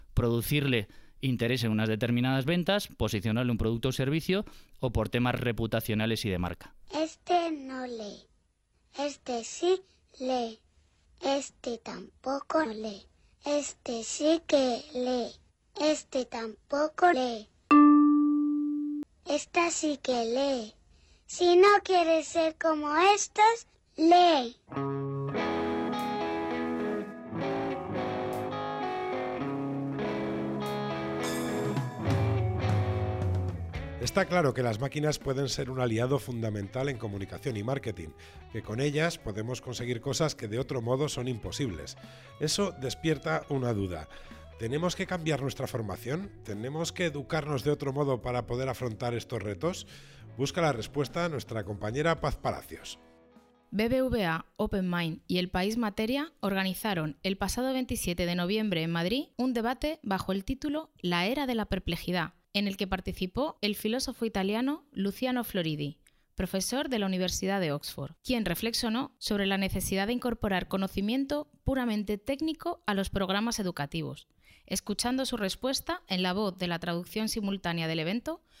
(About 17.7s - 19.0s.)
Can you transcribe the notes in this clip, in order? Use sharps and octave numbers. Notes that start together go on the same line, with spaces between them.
D4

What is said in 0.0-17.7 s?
producirle interés en unas determinadas ventas, posicionarle un producto o servicio o por temas reputacionales y de marca. Este no lee. Este sí lee. Este tampoco lee. Este sí que lee. Este tampoco lee.